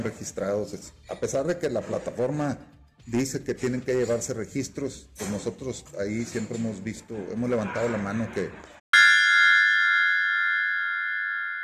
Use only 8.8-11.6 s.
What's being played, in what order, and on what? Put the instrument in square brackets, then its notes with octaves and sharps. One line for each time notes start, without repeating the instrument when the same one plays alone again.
[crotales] F6 F#6 G#6 A6 C7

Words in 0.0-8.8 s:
registrados, a pesar de que la plataforma dice que tienen que llevarse registros, pues nosotros ahí siempre hemos visto, hemos levantado la mano que